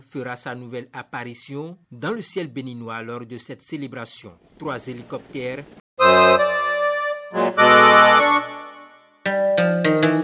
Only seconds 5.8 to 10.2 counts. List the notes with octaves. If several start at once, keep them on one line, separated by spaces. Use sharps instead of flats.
F#2 C5 D#6 E6
D5
A#2 F#3 G#3
B2 G#3 A4 D#5 D6 F#6
D4 C#6
G3
F3
D#3
E3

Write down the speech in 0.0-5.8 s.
fera sa nouvelle apparition dans le ciel béninois lors de cette célébration. Trois hélicoptères